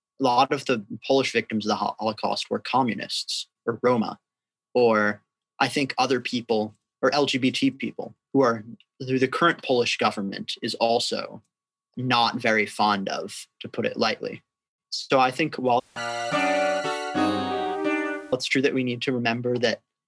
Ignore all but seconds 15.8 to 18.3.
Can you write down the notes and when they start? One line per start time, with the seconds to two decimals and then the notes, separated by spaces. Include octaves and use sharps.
15.96 A#2 F6 F#6 B6
16.31 F#2 D4 D5
16.84 F#4 A4
17.14 G2 F#3 C4 D#4 F#4 G#4
17.46 D#4 G4
17.84 D4